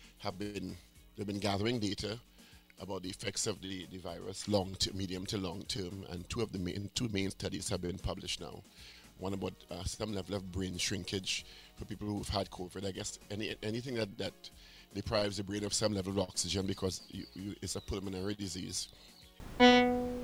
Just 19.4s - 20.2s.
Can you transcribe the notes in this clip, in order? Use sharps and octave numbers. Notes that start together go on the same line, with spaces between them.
B3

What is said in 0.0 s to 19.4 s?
have been they've been gathering data about the effects of the, the virus long to medium to long term and two of the main two main studies have been published now. One about uh, some level of brain shrinkage for people who've had covid. I guess any anything that that deprives the brain of some level of oxygen because you, you, it's a pulmonary disease